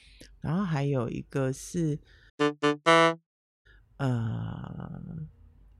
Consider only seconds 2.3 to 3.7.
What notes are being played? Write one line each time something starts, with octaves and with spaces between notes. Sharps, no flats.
D3
D3
E3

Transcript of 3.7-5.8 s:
呃，